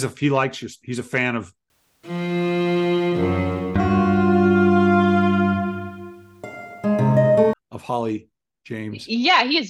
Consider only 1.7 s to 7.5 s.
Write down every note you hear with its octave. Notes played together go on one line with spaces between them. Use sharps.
F3
F#2
G2 F4 F#4
F5
G#3
C3
D#5
A3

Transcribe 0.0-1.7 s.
If he likes your, he's a fan of